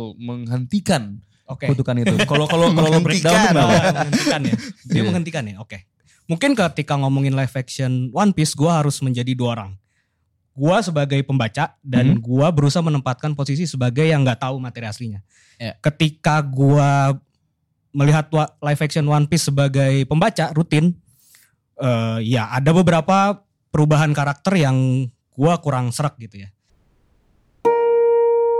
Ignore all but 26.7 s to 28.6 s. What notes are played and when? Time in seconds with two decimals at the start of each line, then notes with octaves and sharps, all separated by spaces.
27.65 A#4